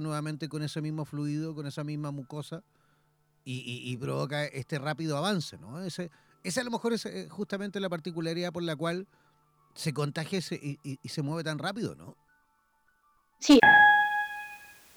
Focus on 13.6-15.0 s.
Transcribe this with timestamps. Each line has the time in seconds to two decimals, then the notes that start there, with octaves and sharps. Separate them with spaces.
13.63 G#5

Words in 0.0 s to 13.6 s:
nuevamente con ese mismo fluido, con esa misma mucosa, y, provoca este rápido avance, ¿no? Ese, esa a lo mejor es justamente la particularidad por la cual se contagia y se mueve tan rápido, ¿no? Sí,